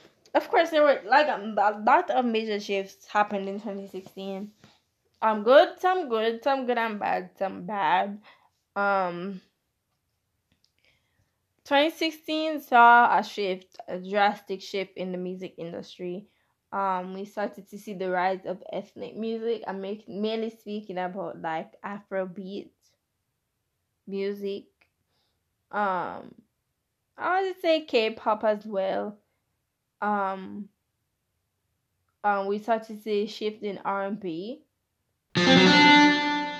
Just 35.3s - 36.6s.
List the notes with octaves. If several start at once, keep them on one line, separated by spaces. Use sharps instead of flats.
F3
C4
F#3
D4